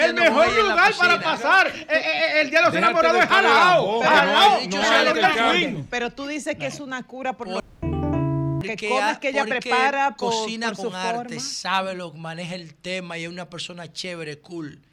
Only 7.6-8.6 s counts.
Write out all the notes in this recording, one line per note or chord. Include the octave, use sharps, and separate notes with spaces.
E2 D3 E4
G4
D4
C#3 E4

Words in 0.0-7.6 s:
el mejor lugar para pasar eh, eh, el día de los enamorados es jalao. Pero tú dices que es una cura por lo